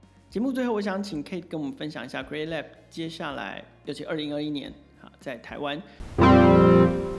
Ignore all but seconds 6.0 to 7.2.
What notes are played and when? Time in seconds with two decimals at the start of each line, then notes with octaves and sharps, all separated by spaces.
6.18 F2 A#2 G3 C4